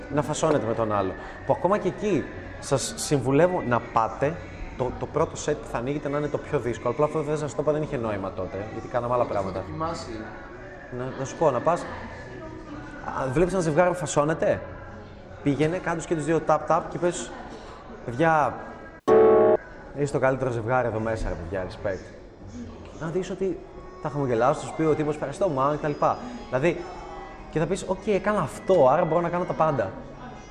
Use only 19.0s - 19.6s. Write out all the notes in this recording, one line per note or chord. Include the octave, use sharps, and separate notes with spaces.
A2 G#3 F#4 A4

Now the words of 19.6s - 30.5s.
είσαι το καλύτερο ζευγάρι εδώ μέσα, ρε παιδιά, respect. Να δεις ότι θα χαμογελάσει, θα σου πει ο τύπος ευχαριστώ, man κτλ. Δηλαδή, και θα πεις: Οκ, έκανα αυτό, άρα μπορώ να κάνω τα πάντα.